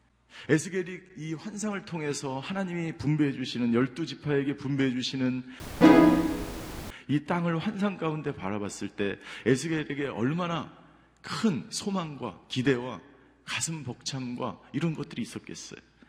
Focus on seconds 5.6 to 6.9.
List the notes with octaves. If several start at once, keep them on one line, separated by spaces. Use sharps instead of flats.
F3 B3 C#4 D#4 E4 G#4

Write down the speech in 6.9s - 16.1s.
이 땅을 환상 가운데 바라봤을 때 에스겔에게 얼마나 큰 소망과 기대와 가슴 벅참과 이런 것들이 있었겠어요.